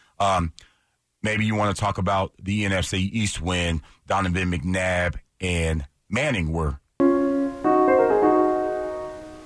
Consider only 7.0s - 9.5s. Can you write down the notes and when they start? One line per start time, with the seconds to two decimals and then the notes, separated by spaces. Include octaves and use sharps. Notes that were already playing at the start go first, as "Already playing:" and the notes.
Already playing: C#4 F4
7.64 D#4 F#4
7.88 C5
7.99 A#4
8.10 G#4
8.22 D#4 F#4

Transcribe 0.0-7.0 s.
Um, maybe you want to talk about the NFC East when Donovan McNabb and Manning were